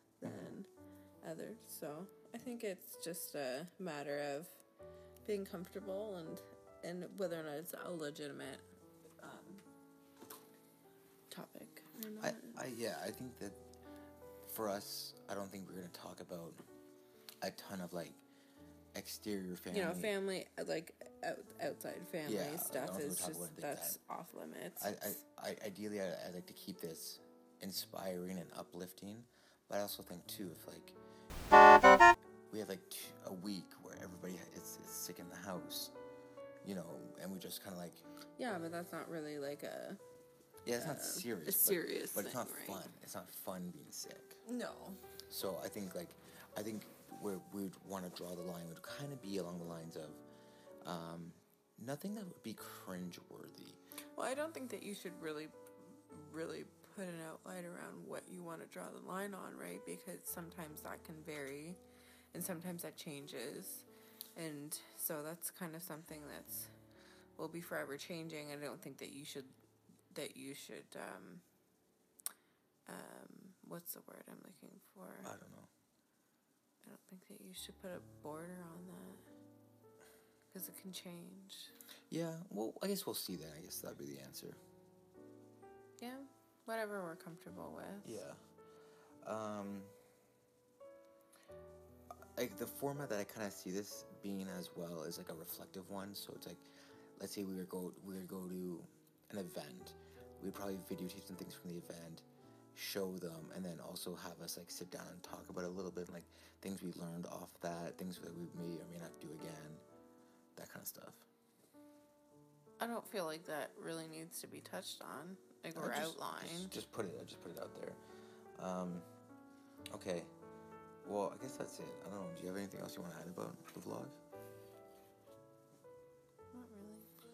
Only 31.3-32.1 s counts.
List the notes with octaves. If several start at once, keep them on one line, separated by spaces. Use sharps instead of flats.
G#3 D4 F#4
G3 C4 F#5
F4 A#5